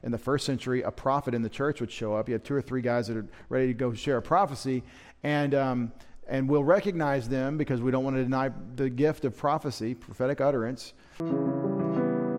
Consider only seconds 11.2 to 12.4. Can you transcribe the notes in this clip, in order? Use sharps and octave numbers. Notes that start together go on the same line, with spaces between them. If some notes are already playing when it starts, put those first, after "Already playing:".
Already playing: E3
C#3
C#3
G3
E3
B3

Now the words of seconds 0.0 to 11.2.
in the first century, a prophet in the church would show up. You have two or three guys that are ready to go share a prophecy, and, um, and we'll recognize them because we don't want to deny the gift of prophecy, prophetic utterance,